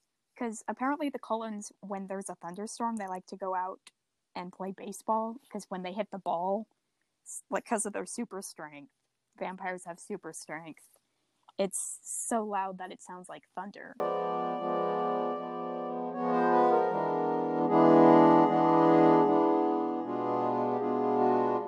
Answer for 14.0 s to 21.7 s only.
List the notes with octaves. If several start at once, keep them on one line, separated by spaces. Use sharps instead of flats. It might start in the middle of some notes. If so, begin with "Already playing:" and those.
Already playing: F3 G#3 B3 D5
F3 G#3 B3
F3 G#3 B3
F3 G#3 B3 C#5
C5
B4
A#4
E3 G#3 B3 D4
E3 G#3 B3 D4 G#4
E3 G#3 B3 D4
E3 G#3 B3 D4
B2 G#3 B3 D4 F4
G4
B2 G#3 B3 D4 F4 G#4
F#4